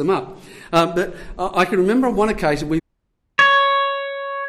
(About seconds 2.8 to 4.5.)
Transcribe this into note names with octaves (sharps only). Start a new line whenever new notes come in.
C#5